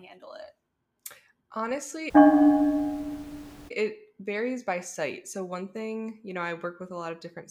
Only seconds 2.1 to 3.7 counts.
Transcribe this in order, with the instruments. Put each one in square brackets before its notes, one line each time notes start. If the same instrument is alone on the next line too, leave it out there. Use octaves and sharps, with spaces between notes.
[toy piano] C#4 D4 D#5 F#5 C#6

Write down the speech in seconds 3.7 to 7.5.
it varies by site. So one thing, you know, I work with a lot of different